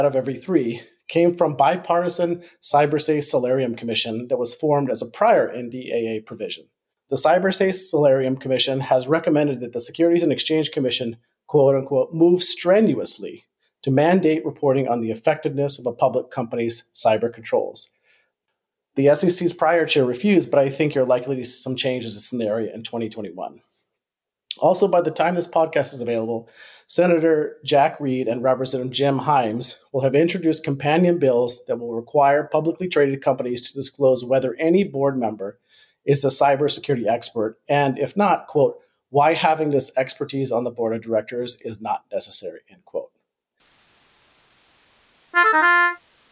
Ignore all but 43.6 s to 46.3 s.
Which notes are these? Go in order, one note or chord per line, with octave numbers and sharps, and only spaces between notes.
F4
A4
D#4
F4